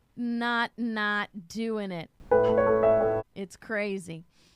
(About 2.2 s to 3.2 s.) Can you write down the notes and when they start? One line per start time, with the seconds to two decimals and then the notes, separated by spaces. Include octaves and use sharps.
2.31 A2 B4
2.49 A3
2.58 C#5
2.66 A3
2.82 A2 E5
3.00 A2